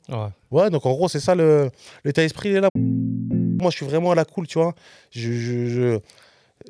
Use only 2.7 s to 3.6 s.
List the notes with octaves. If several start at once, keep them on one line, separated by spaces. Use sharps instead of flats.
A#2 F3 A3 C4
A#2 F3 A3 C4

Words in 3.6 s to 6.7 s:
Moi, je suis vraiment à la cool, tu vois. Je, je- je-